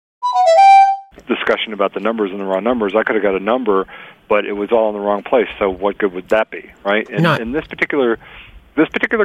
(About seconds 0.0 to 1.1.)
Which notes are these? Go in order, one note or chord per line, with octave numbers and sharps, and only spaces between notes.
B5
F#5
E5
G5